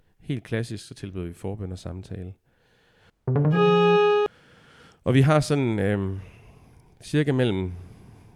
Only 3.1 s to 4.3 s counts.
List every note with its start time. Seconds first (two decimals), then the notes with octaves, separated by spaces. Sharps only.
3.28 C3
3.35 D3
3.45 D#3
3.53 F3 G#4